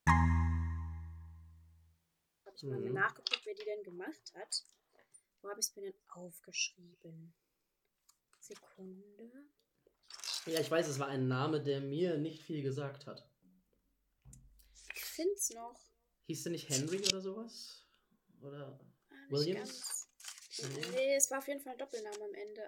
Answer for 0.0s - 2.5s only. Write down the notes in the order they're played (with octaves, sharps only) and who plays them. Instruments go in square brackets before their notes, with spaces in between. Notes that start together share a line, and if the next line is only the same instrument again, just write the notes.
[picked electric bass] E2 [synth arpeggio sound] G#5 A#5 C6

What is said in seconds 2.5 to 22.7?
Habe ich mal Mhm. nachgeguckt, wer die denn gemacht hat. Wo habe ich es mir denn aufgeschrieben? Sekunde. Ja, ich weiß, es war ein Name, der mir nicht viel gesagt hat. Ich finde es noch. Hieß der nicht Henry oder sowas? Oder Ah, Williams? Ganz. Nee. Nee, es war auf jeden Fall ein Doppelname am Ende.